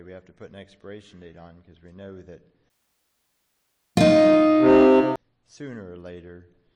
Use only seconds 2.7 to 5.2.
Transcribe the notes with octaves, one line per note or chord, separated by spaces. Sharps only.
D#4 F4
C3